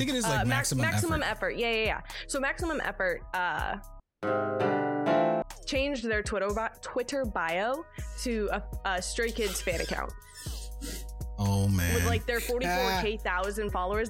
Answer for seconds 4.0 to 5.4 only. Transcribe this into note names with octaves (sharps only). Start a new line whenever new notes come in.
G#2 C3
B2 D3 G3
E3 A3 C4 F4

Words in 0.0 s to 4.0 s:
I think it is like Uh, maximum, maximum effort. effort. Yeah, yeah, yeah. So maximum effort uh,